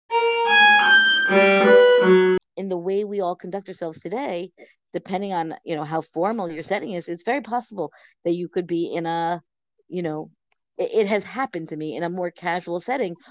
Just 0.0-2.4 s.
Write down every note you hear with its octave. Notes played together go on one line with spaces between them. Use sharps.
A#4
G#5
G6
G3
B4
F#3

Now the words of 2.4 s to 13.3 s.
in the way we all conduct ourselves today depending on you know how formal your setting is it's very possible that you could be in a you know it, it has happened to me in a more casual setting